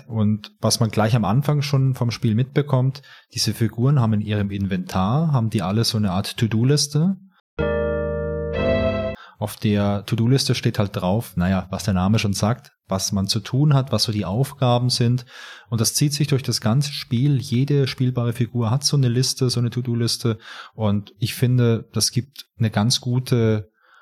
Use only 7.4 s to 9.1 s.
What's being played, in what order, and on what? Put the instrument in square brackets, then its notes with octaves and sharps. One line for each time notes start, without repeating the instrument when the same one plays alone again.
[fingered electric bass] D#2 D#3 G#3 [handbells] A#4 D5
[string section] G1 C#2 [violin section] C5 E5